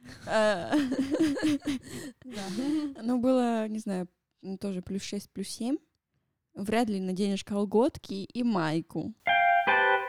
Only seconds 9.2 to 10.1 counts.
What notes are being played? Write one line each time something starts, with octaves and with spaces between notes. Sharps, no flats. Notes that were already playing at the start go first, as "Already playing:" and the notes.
F5 G5
G4 B4 C5 G5 A5